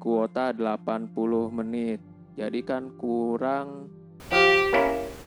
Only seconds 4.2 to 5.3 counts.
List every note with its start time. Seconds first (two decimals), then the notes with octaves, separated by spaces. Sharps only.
4.32 F3 G4
4.73 A#3 C#4 E4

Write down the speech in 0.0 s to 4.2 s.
kuota 80 menit? Jadi kan kurang